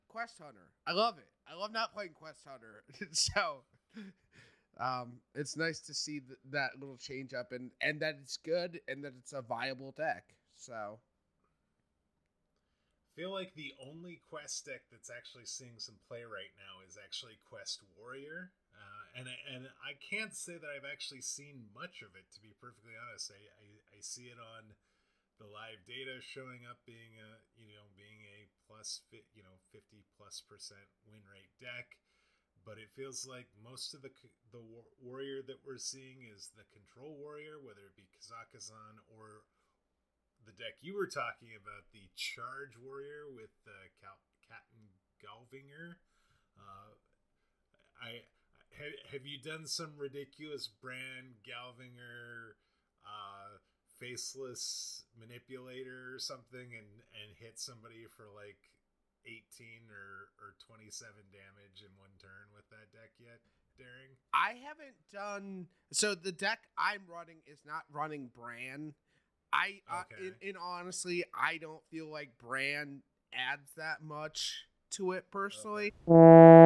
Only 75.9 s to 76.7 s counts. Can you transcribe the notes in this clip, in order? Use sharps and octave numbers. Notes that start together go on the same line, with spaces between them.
E3